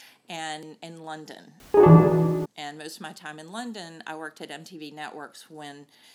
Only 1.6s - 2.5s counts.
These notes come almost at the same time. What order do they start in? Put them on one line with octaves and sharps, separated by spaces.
G#4 D#4 F#4 D4 E3